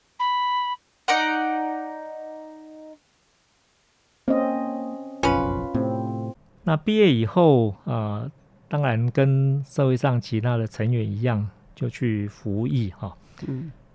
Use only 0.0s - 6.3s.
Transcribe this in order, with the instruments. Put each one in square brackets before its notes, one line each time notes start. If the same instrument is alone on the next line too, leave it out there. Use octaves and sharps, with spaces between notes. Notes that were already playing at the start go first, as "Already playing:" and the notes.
[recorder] B5
[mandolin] D#4 D5 F#5
[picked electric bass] A#3 [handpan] C4 C#4 D#5
[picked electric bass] F#1 B1 F2 [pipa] C#4 B4 [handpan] F4
[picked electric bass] A2 C3 [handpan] C4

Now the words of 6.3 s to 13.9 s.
那毕业以后啊，当然跟社会上其他的成员一样，就去服役哈。嗯，